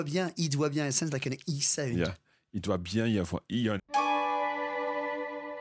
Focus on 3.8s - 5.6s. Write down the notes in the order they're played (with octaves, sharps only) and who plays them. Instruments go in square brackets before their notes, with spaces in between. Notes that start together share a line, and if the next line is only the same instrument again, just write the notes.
[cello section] D4 B4 [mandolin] G#5 C#6 D6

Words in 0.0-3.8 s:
bien, il doit bien. It sounds like an e sound. yeah. Il doit bien y avoir, y en